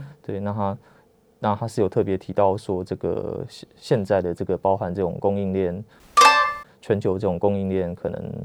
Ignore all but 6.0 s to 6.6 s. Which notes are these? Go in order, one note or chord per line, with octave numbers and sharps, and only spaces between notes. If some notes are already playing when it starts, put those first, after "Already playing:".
C5 D5 A5